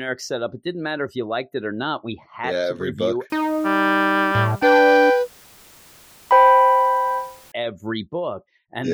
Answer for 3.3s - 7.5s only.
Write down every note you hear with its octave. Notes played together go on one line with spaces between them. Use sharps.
D#4
G3
A2
D4 B4 G5
C5 G5 B5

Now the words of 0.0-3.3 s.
Eric set up. It didn't matter if you liked it or not. We had Yeah, to every review book.